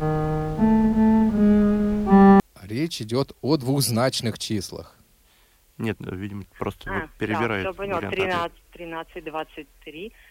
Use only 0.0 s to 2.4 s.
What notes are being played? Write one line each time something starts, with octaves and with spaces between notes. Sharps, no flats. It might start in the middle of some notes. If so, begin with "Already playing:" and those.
Already playing: D#3
A3
A3
G#3
G3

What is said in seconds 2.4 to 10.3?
Речь идет о двузначных числах. Нет, э, видимо, просто А, вот перебирает. да, все понял. вариант ответа. 13, 13, 23,